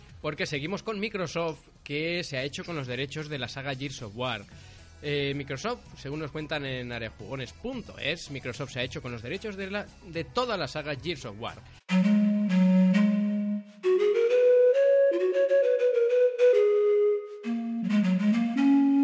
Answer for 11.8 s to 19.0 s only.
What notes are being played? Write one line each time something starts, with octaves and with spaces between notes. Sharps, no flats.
F#3
G#3
F#3
G#3
F#4
G#4
A#4
B4
C#5
F4
F#4
C#5
C#5
B4
B4
A#4
B4
B4
G#4
A#3
F#3
G#3
F#3
G#3
A#3
C#4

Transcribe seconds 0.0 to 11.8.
Porque seguimos con Microsoft, que se ha hecho con los derechos de la saga Gears of War. Eh, Microsoft, según nos cuentan en areajugones.es, Microsoft se ha hecho con los derechos de, la, de toda la saga Gears of War,